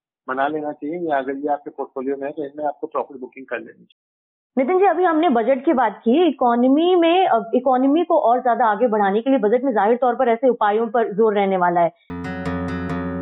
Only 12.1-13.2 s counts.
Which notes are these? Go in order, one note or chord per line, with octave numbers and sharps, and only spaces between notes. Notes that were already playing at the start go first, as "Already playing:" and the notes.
Already playing: F2
F#3
F2
F#3
F2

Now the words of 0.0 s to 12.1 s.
बना लेना चाहिए या अगर ये आपके पोर्टफोलियो में है तो इनमें आपको प्रॉफिट बुकिंग कर लेनी चाहिए। नितिन जी, अभी हमने बजट की बात की इकोनॉमी में इकोनॉमी को और ज़्यादा आगे बढ़ाने के लिए बजट में ज़ाहिर तौर पर ऐसे उपायों पर ज़ोर रहने वाला है।